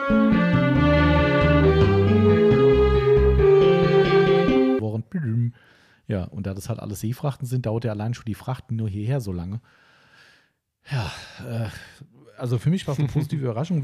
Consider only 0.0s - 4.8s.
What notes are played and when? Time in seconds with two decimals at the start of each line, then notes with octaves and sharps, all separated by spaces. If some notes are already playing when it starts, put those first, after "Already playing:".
Already playing: C#4
0.10 A3
0.32 F3 D4
0.53 C3
0.75 D#2 D4
0.97 F3
1.19 C#3
1.41 D#2
1.63 E3 G4
1.84 G2
2.06 A3 G#4
2.28 E3
2.51 C3
2.72 C2
2.94 C3
3.16 C2
3.38 D3 G4
3.61 F3
3.82 D3
4.05 F3
4.26 F3
4.48 C4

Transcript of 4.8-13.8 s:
Wochen, ja, und da das halt alles Seefrachten sind, dauert ja allein schon die Frachten nur hierher so lange. Ja, äh, also für mich war es eine positive Überraschung.